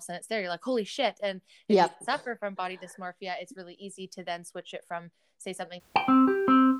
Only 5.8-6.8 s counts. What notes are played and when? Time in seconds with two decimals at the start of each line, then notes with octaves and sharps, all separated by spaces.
5.96 G5
6.08 C4
6.27 G4
6.48 C4